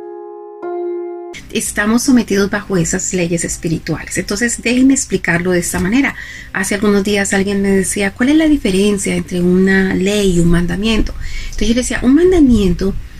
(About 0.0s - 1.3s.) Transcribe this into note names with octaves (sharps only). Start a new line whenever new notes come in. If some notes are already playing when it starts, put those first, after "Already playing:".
Already playing: F4 G#4
F4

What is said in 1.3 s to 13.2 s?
Estamos sometidos bajo esas leyes espirituales. Entonces, déjenme explicarlo de esta manera. Hace algunos días alguien me decía, ¿cuál es la diferencia entre una ley y un mandamiento? Entonces yo decía, un mandamiento